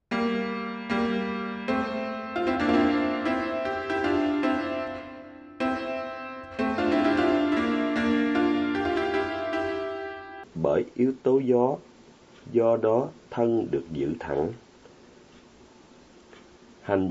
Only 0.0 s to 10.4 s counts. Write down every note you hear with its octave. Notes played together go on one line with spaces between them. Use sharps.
G3 A#3
G3 A#3
A3 C4
F4
C4 E4
A#3 D4
F4
C4 E4
C4 E4
G4
E4 G4
D4 F4
C4 E4
C4 E4
A3 C4
D4 F4
C4 E4
E4 G4
D4 F4
E4
A#3 D4
A#3 D4
D4 F4
G4
F4
E4 G4
E4 G4
E4 G4